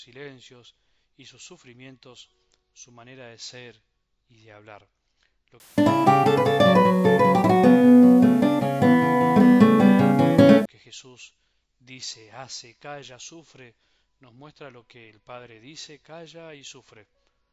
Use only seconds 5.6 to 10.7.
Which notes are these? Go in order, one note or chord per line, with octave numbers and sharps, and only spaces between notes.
D4
C#3 E4
C#3 G4
C#3 A4
B4
C#3 A4
D5
F#3
B4
F#3
C#3 A4
B4
F#3
G4
F#3 E4
F#4
C#3 B3
C#3
F#3
C#3 A3
C#3 D4
C#3 C#4
E3 B3
C#3
E3
A3
G3 B3
C#3 A3
G3 B3
C#3
E3 C#4
C#3 C#4
A3